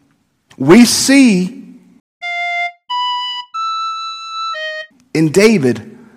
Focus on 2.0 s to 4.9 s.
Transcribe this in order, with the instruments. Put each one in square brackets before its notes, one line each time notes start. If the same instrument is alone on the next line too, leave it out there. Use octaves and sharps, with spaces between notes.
[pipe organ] F5
B5
E6
D#5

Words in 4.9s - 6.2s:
in David